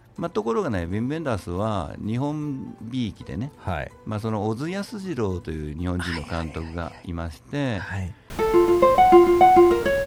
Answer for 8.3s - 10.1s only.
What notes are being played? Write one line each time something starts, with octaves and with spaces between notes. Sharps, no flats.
A4
F4
F4
C5
F#5
F4
F4
F#5
F4
A#4
C#5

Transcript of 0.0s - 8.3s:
まあ、ところがね、ビン・ベンダースは日本びいきでね、はい。まあ、その小津安二郎という日本人の監督がいまして、はい、